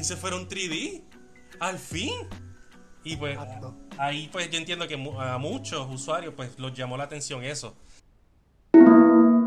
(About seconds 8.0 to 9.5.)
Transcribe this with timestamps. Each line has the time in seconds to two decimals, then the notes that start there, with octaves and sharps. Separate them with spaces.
8.74 E4
8.80 B3
8.86 A#3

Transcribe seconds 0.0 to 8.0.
se fueron 3D. Al fin. Y pues ahí pues yo entiendo que a muchos usuarios pues los llamó la atención eso.